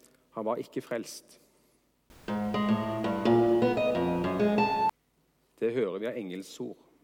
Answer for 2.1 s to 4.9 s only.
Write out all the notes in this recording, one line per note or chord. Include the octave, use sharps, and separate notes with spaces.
G#2
G#3
A2
G2
A#2
B3
D#5
F2
F#2
G#3
A5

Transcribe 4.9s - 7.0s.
Det hører vi av engelsk ord